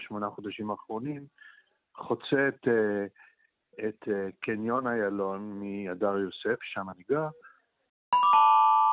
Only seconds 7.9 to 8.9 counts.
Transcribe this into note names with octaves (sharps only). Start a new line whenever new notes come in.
B5
D6
A5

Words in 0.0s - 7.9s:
שמונה חודשים האחרונים, חוצה את, אה, את אה, קניון איילון מהדר יוסף, שם אני גר,